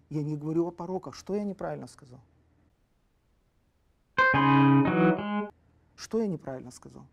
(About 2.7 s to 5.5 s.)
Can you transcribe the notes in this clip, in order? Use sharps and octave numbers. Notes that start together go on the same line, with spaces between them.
C5
C#3 D#4 G#5 B5 C6
E3 F#3 D#4
G#3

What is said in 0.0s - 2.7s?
Я не говорю о пороках. Что я неправильно сказал?